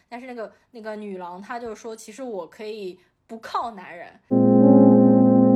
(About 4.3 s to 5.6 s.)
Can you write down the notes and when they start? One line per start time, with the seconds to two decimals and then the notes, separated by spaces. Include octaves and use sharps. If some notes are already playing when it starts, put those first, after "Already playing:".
Already playing: A#2 G#3 C4
4.59 C#4